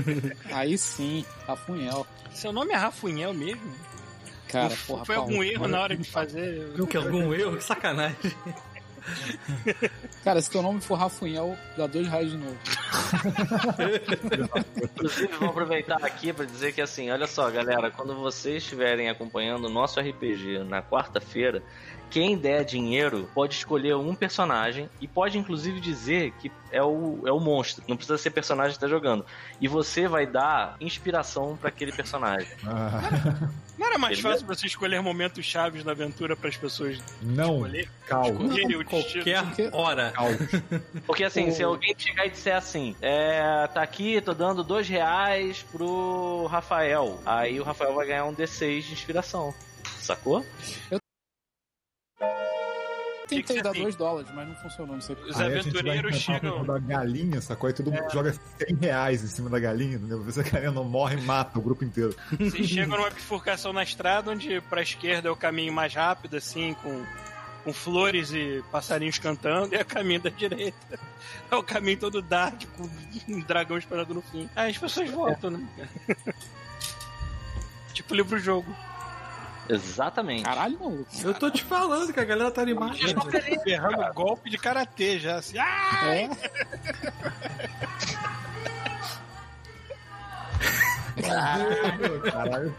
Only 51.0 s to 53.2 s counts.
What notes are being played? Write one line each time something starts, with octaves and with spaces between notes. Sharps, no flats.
A#4 C5 D#5 A5